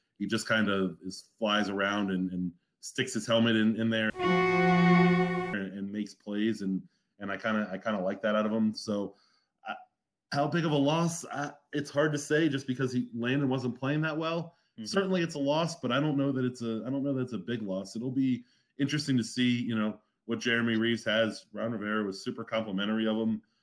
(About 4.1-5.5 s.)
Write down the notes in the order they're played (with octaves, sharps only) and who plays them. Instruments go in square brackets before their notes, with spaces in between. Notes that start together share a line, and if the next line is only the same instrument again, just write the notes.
[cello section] F3 F#4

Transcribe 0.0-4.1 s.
He just kind of is flies around and, and sticks his helmet in, in there